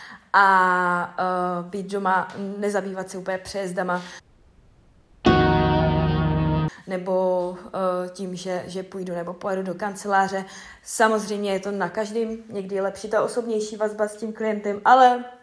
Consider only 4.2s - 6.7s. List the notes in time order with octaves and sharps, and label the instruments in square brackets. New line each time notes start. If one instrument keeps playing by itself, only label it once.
[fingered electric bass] B1 F2 A#2 [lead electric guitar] D#3 [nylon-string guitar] F#4